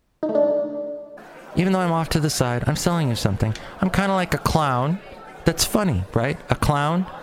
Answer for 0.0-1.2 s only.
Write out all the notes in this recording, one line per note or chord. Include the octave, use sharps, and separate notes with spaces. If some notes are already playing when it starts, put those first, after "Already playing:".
D#4
A3
D4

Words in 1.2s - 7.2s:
Even though I'm off to the side, I'm selling you something. I'm kind of like a clown that's funny, right? A clown.